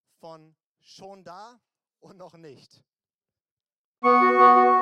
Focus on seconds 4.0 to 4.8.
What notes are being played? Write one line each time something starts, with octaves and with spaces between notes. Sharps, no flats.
B3 C#6
F#4
B3
F#4